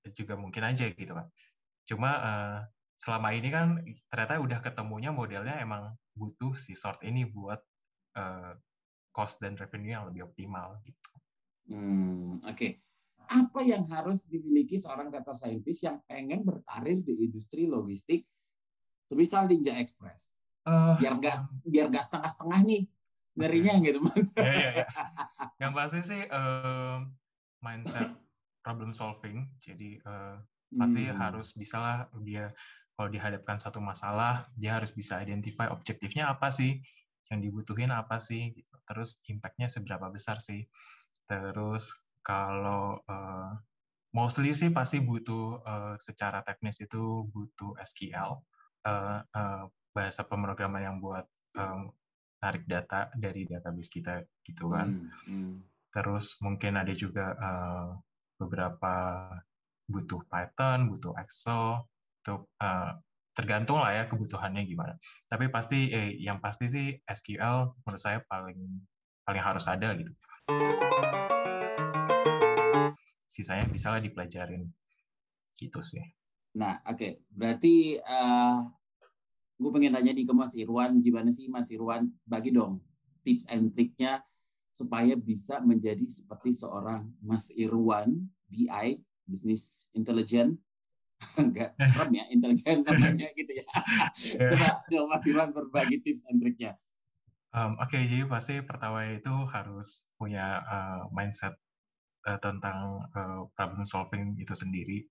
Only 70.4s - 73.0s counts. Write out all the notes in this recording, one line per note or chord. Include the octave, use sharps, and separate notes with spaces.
D3 A4
G3 A4
A#4
C#3 B4
C5
C#3
D#5
G3 D5
A#3 C#5
F#3
A3
D#3
D#3
A#3 C5
D#3 A#4
A#2 A4
A#2 A4
D3 G#4